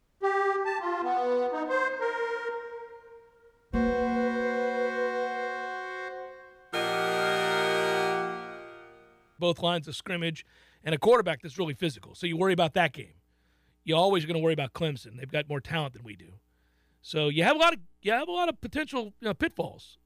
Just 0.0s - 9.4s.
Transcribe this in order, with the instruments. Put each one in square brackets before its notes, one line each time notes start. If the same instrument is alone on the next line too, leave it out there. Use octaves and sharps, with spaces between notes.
[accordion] G4
A5
F4
B3
D#4
C5
A#4
[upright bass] A#3 [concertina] F#4 C5 [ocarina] B4
[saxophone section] A#2 F3 G4 A#4 D#5 F#5